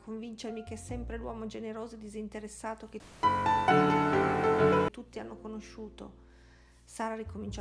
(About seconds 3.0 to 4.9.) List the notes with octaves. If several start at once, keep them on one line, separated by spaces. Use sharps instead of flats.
F#1 B5
A5
F#2 D3 F#5
A4
F#1 G4
A4
F#2 D3
B4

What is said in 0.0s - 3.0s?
convincermi che è sempre l'uomo generoso e disinteressato che